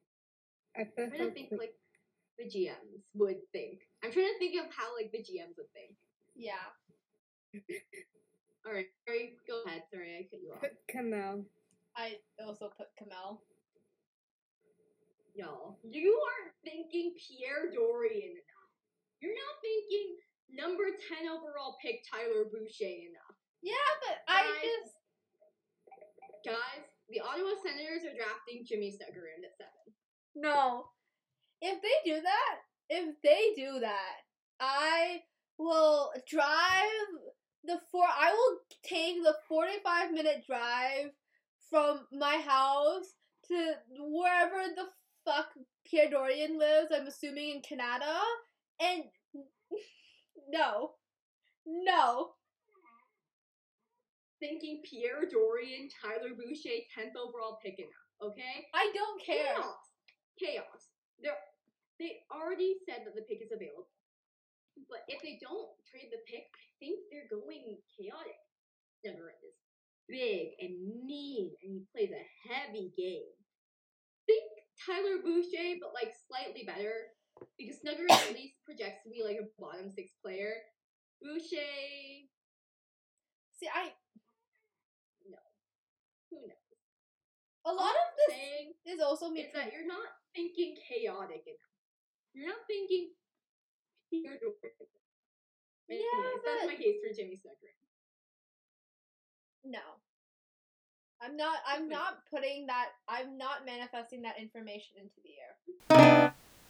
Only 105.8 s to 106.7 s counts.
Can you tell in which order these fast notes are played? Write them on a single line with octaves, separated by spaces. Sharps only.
D#4 C3 D4 B3